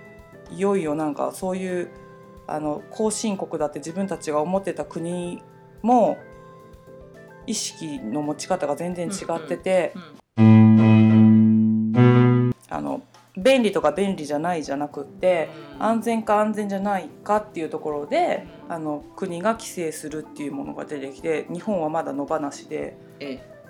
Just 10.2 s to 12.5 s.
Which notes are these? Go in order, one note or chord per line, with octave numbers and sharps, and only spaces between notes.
A2
A2
B2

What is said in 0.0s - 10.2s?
いよいよなんかそういうあの後進国だって自分たちが思ってた国も意識の持ち方が全然違ってて、うん。